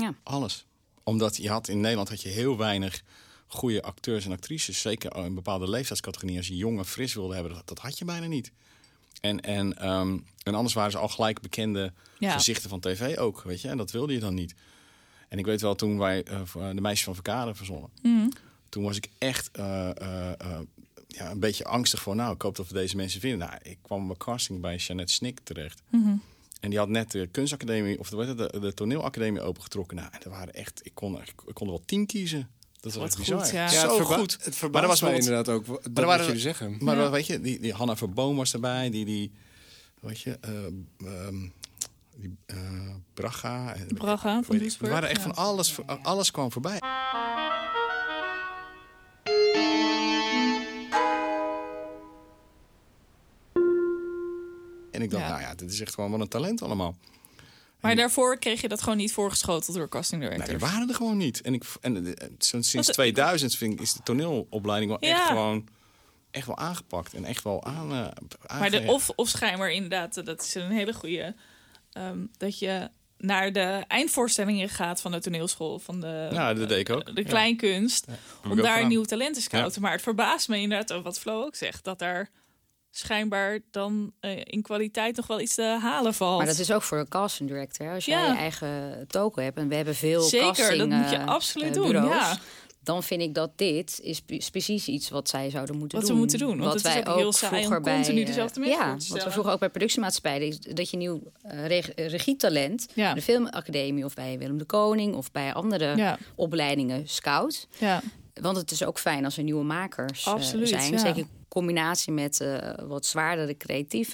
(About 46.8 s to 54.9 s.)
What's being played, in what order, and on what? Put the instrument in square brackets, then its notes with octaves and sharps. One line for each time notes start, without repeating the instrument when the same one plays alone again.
[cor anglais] C4
A#3
D#4
E5
A#4
F#5
D#4
F#4
[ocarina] G#4 [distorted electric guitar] F5
[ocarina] D#4 [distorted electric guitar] A4 E5
[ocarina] B3
[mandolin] D#4 G#4 A4 B4
[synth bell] F4